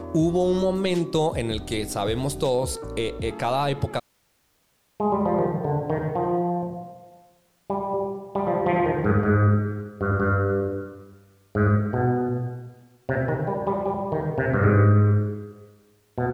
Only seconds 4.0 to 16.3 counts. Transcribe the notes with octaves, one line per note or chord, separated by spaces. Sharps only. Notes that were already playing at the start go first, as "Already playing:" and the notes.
G#3
G3
F3
D#3
D3
D#3
F3
G3
G3
F3
F3
F3
D#3
G#2
G#2
G2
G2
G#2
B2
C3
D#3
G3
G3
G3
D#3
C3
G2
G#2
B2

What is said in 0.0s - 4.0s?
hubo un momento en el que sabemos todos, eh, eh, cada época